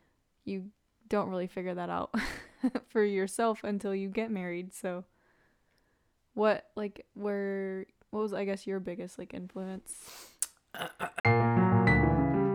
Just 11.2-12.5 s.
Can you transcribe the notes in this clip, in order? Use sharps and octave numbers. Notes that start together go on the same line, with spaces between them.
A#2 C7
A#3
F#3
A#2
D2 B6
E3
C#3
G3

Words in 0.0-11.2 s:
you don't really figure that out for yourself until you get married. So what like were what was I guess your biggest like influence?